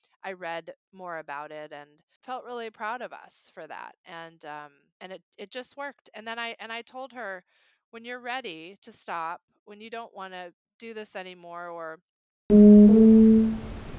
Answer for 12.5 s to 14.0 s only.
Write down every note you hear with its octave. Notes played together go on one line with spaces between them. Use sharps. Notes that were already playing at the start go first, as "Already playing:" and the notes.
Already playing: G#3
A3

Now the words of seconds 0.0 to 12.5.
i read more about it and felt really proud of us for that and um and it it just worked and then i and i told her when you're ready to stop when you don't want to do this anymore or